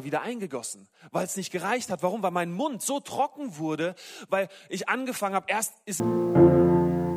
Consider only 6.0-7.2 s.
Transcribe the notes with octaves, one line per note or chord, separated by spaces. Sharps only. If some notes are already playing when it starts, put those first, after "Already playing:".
Already playing: A#2 F3 A3
F2 D3 F3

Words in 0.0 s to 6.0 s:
wieder eingegossen, weil es nicht gereicht hat. Warum? Weil mein Mund so trocken wurde, weil ich angefangen habe, erst ist